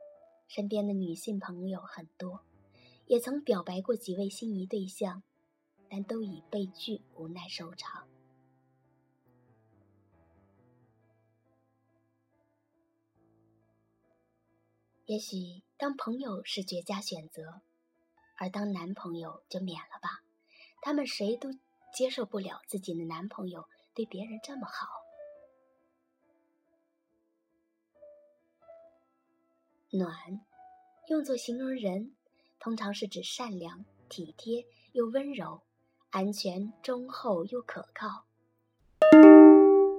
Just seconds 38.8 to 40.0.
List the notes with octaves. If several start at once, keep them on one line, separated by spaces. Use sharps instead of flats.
D#5
D#4
G4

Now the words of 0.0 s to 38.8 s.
身边的女性朋友很多。也曾表白过几位心仪对象，但都以被拒无奈收场。也许当朋友是绝佳选择，而当男朋友就免了吧。他们谁都接受不了自己的男朋友对别人这么好。暖，用作形容人。通常是指善良、体贴又温柔，安全、忠厚又可靠，